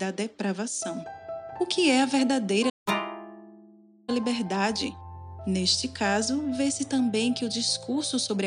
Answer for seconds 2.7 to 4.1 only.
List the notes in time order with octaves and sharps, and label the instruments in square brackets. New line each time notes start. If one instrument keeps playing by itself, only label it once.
[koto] G#3 E4 F4 G4 A#5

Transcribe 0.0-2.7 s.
da depravação o que é a verdadeira